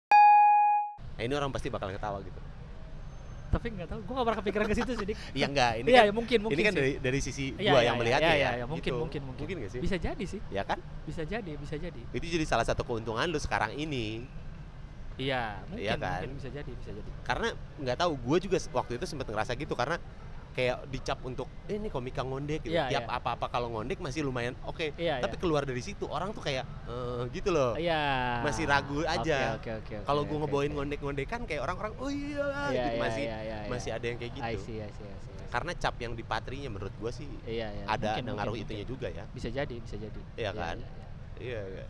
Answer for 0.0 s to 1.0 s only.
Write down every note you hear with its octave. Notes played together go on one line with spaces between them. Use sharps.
G#5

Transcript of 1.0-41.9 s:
nah ini orang pasti bakal ketawa gitu tapi nggak tahu gue nggak pernah kepikiran ke situ sih Dik. Iya enggak ini Iya, kan ya, mungkin mungkin ini kan sih. dari dari sisi Iya, gua iya, yang iya, melihatnya iya, ya. iya, iya, mungkin gitu. mungkin mungkin Mungkin nggak sih? bisa jadi sih Ya kan? bisa jadi bisa jadi Itu jadi salah satu keuntungan lu sekarang ini. iya mungkin, Iya kan? mungkin bisa jadi bisa jadi Karena nggak tahu gue juga waktu itu sempat ngerasa gitu karena kayak dicap untuk eh, ini komika ngondek gitu. Iya, Tiap iya. apa-apa kalau ngondek masih lumayan oke. Iya, Tapi iya. keluar dari situ orang tuh kayak eh, gitu loh. iya Masih ragu aja. oke oke oke Kalau oke, gue oke, ngeboin oke. ngondek-ngondekan kayak orang-orang oh iya, Iya, gitu iya, masih iya, iya, masih iya. ada yang kayak gitu. I see, I see, I see, I see. Karena cap yang di patrinya menurut gue sih iya, iya. ada mungkin, ngaruh mungkin, itunya mungkin. juga ya. bisa jadi bisa jadi Iya kan? iya, iya. Iya, iya.